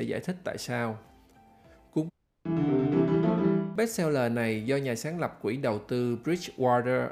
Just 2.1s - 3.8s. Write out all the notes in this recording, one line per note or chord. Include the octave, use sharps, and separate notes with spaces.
E3
D3
C3
D3
C3 E3
E3 G3
F3 A3
E3 G3